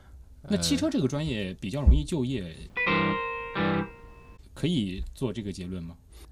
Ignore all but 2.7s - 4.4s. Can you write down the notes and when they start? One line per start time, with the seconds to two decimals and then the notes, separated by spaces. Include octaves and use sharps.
2.77 B4
2.86 G2 E3 G3 A#4 C5
3.55 G2 E3 G3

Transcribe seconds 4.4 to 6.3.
可以做这个结论吗？